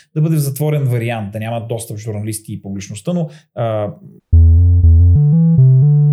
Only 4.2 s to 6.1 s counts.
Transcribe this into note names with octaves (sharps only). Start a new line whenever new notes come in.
E2
F2
E2
F2
D3
E3
C3
D3